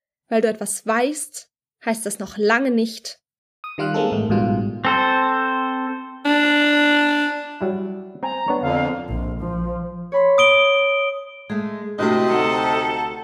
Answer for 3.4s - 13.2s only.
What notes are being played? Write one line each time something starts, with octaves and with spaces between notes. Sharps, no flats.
D#6
D#3 G3 F4 F5 F#6
G#3 A#3 C4 D#4 A4
A1 G#2 A3
A1 G#2 B2 G3 F4
C4 A4 C5
D4
F#3 G3 E4
C4 G5 G#5 A#5
B3 D4 C#5
F2 D3 F5
A#1
F3
C#5 B5 C6
D#6 D7 G7
G#3 A3 G#4
C3 A3 D4 E4 F#4 D#5
D2 D#4 F#4 G4 A4 F#5 A#5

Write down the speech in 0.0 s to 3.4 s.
weil du etwas weißt, heißt das noch lange nicht,